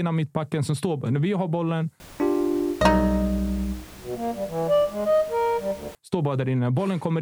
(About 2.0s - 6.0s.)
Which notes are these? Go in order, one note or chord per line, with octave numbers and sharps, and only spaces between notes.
D4 F4 G4
B1 G3 D#4 D#5
B2
A#3
G3
E3
D5
G#3
D#5
A#4
G3
D2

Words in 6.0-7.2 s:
stå bara där inne. När bollen kommer